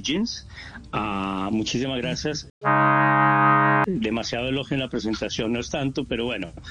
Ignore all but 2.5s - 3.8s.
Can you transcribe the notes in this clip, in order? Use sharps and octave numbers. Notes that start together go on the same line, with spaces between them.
C#3 G#3 D#4